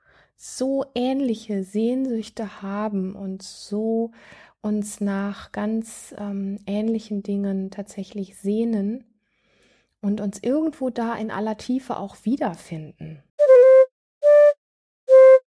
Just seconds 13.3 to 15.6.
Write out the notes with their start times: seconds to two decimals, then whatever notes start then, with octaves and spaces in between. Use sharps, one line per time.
13.39 D5
13.47 C5
13.55 B4
13.62 C5
14.23 D5
15.09 C5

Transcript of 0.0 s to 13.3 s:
so ähnliche Sehnsüchte haben und so uns nach ganz ähm, ähnlichen Dingen tatsächlich sehnen, und uns irgendwo da in aller Tiefe auch wiederfinden.